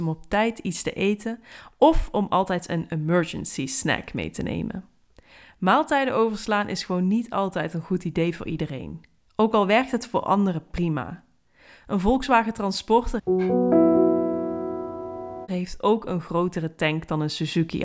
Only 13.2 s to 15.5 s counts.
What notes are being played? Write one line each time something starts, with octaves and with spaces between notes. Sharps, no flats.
F#3
B3
E4
F#4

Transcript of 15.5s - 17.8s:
heeft ook een grotere tank dan een Suzuki